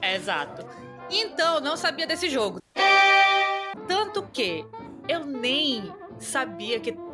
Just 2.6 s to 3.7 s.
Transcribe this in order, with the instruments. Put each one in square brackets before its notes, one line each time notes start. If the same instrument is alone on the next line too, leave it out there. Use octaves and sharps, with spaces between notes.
[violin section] G4 D#5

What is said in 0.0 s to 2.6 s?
Exato. Então, não sabia desse jogo.